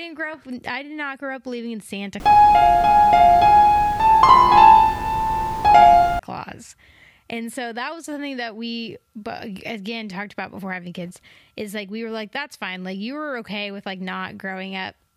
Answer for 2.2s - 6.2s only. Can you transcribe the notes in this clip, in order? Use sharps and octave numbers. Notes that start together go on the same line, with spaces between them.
G#5
F5
G#5
F5
G#5
A5
C6
B5
G#5
A5
G#5
F5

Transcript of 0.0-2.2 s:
didn't grow up. I did not grow up believing in Santa